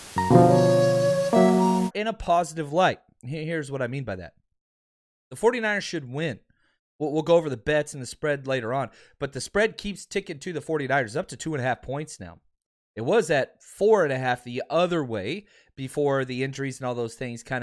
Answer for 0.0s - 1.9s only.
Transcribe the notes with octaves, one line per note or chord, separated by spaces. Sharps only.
F#2 A#5
B2 D3 F3 F5
C#5
F#3 A#3 E5
A#5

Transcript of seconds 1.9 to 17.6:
in a positive light. Here's what I mean by that the 49ers should win. We'll, go over the bets and the spread later on, but the spread keeps ticking to the 49ers up to two and a half points now. It was at four and a half the other way before the injuries and all those things kind